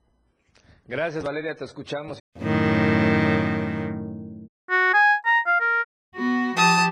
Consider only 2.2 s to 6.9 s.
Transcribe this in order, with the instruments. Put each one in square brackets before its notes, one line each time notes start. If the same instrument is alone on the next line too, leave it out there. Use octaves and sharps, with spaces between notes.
[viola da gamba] F#2 A2 D#3
[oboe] F#4
G#5
A#5
F5
A#4
[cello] B3 F#4
[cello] F3 G4 [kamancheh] A5 D#6